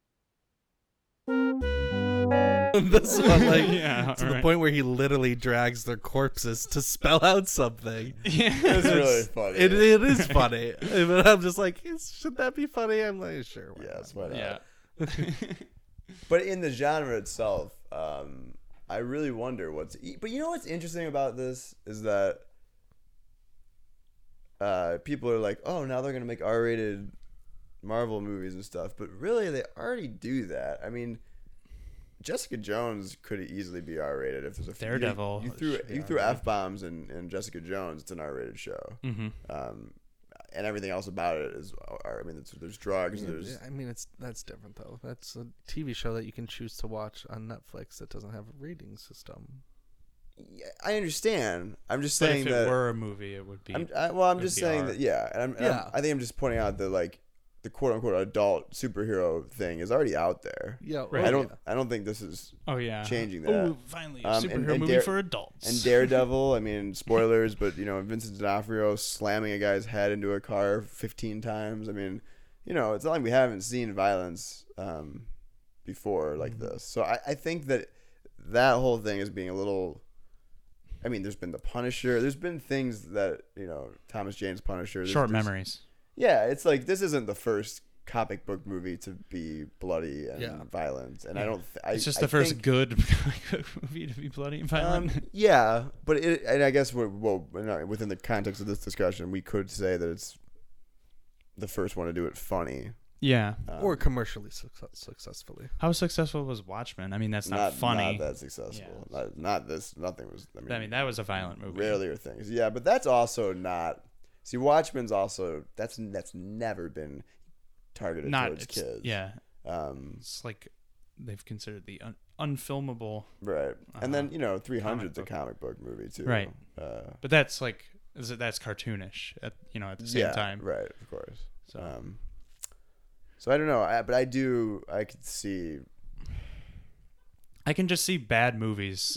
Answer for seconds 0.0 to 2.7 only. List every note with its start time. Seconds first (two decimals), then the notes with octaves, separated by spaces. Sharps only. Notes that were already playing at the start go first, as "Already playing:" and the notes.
1.28 C4 A#4
1.61 C#2 B4
1.91 G2 B3
2.31 C#4 D5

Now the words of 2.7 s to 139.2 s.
in this one. Like Yeah, to the point where he literally drags their corpses to spell out something. yeah It's really funny. It, it is funny, but I'm just like, should that be funny? I'm like, sure. why Yes, not? why not? Yeah, But in the genre itself, um, I really wonder what's. But you know what's interesting about this is that uh, people are like, "Oh, now they're gonna make R-rated Marvel movies and stuff," but really, they already do that. I mean, Jessica Jones could easily be R-rated if there's a Daredevil You, you threw you threw f bombs in, in Jessica Jones. It's an R-rated show. Mm-hmm. Um, and everything else about it is, I mean, there's, there's drugs. There's I mean, it's that's different though. That's a TV show that you can choose to watch on Netflix that doesn't have a rating system. Yeah, I understand. I'm just but saying if it that. were a movie, it would be. I'm, I, well, I'm just saying R. that. Yeah, and I'm, and Yeah. I'm- I think I'm just pointing out that like the quote unquote adult superhero thing is already out there. Yeah, Right. I don't. yeah. I don't think this is. oh yeah, changing that. Oh, finally, a Um, superhero and- and movie Dare- for adults. And Daredevil. I mean, spoilers, but you know, Vincent D'Onofrio slamming a guy's head into a car 15 times. I mean, you know, it's not like we haven't seen violence um, before like Mm-hmm. this. So I, I think that that whole thing is being a little. I mean, there's been the Punisher. There's been things that you know, Thomas Jane's Punisher. there's- Short memories. Yeah, it's like this isn't the first comic book movie to be bloody and Yeah. violent, and I don't. Th- I, It's just I the first think- good movie to be bloody and violent. um, yeah, but it, and I guess we're, well, within the context of this discussion, we could say that it's the first one to do it funny. yeah. Um, or commercially success- successfully. How successful was Watchmen? I mean, that's not, not funny. not that successful. Yeah. Not, not this. Nothing was. I mean, I mean, that was a violent movie. rarely are things. Yeah, but that's also not. See, Watchmen's also that's that's never been targeted not towards kids. Yeah, Um. it's like they've considered the un- unfilmable, Right. And then Uh-huh. you know, 300's a comic book movie too. Right. Uh, but that's like is it- that's cartoonish at you know at the same yeah, time. Right, of course. So- um, so I don't know, I, but I do. I could see. I can just see bad movies